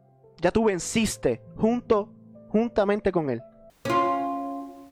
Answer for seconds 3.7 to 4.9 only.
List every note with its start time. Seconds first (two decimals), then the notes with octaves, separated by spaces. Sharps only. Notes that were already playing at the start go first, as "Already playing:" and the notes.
3.85 C#4 F4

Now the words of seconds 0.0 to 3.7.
ya tú venciste junto juntamente con él.